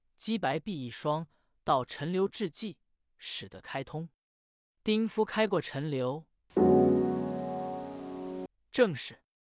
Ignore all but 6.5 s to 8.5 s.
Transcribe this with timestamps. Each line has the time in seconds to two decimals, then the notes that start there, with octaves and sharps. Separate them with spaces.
6.56 F#2 D3 G#3 B3 F#4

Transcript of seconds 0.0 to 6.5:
鸡白璧一双，到陈留制计，使得开通。丁夫开过陈留，